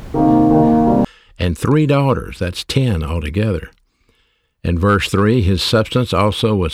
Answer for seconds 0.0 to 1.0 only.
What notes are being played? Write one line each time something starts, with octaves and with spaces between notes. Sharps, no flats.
C3 D#3 A#3
D#2 D#3 A#3
C3 G3